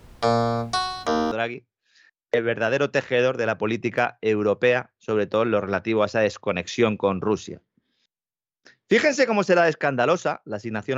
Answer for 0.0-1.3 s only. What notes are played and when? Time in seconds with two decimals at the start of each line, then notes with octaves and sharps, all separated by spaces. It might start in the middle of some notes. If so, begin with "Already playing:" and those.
0.23 A#2
0.73 F#4
1.07 D#2